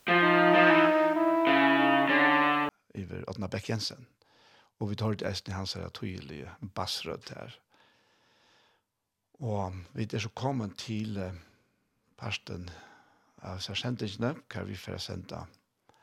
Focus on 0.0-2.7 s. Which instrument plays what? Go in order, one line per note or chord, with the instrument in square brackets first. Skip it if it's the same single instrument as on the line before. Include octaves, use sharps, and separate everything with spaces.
[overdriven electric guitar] F3
[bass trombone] D#4
[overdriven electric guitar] F3
E3
[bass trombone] E4
[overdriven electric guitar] C#3
[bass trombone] D#4
[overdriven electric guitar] D3 [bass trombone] C#4